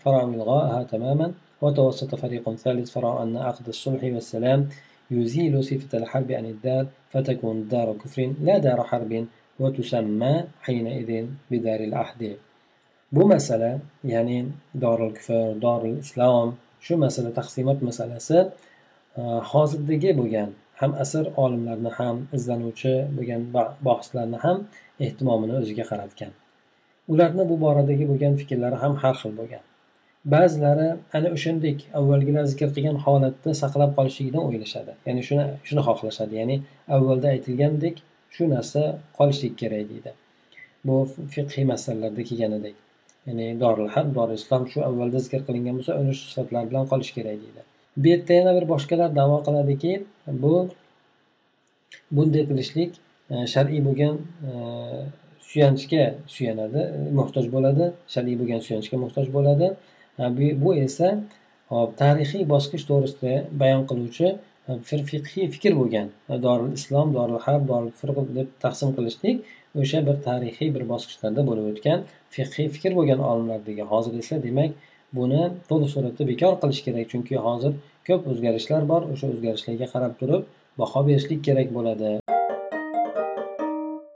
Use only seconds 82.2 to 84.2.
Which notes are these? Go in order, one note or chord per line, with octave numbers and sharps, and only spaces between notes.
G4 A#4 F5
D5
D#4 D#5
F5
D5
G4 A#4 D#5
D5
D#4 D5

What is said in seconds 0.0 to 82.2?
فرأوا إلغاءها تماما وتوسط فريق ثالث فرأوا أن عقد الصلح والسلام يزيل صفة الحرب عن الدار فتكون دار كفر لا دار حرب وتسمى حينئذ بدار العهد bu masala ya'ni dorul kufr dorul islom shu masala taqsimot masalasi hozirdagi bo'lgan ham asr olimlarini ham izlanuvchi bo'lgan bahslarni ham ehtimomini o'ziga qaratgan ularni bu boradagi bo'lgan fikrlari ham har xil bo'lgan ba'zilari ana o'shandek avvalgilar zikr qilgan holatda saqlab qolishligidan o'ylashadi. Ya'ni shuni shuni xohlashadi. Ya'ni avvalda aytilgandek shu narsa qolishlik kerak deydi. Bu fiqhiy masalalarda kelganidek. Ya'ni doril har doril islom shu avvalda zikr qilingan bo'lsa uni shu sifatlar bilan qolishi kerak deydi. Bu yerda yana bir boshqalar davo qiladiki bu bunday qilishlik e, shar'iy bo'lgan e, suyanchga suyanadi muhtoj bo'ladi. Shar'iy bo'lgan suyanchga muhtoj bo'ladi. Bu esa hop tarixiy bosqich to'g'risida bayon qiluvchi fiqhiy fikr bo'lgan. Doril islom doril harb doril firq deb taqsim qilishlik o'sha bir tarixiy bir bosqichlarda bo'lib o'tgan fiqhiy fikr bo'lgan olimlardagi hozir esa demak buni to'liq suratda bekor qilish kerak. Chunki hozir ko'p o'zgarishlar bor o'sha o'zgarishlarga qarab turib baho berishlik kerak bo'ladi.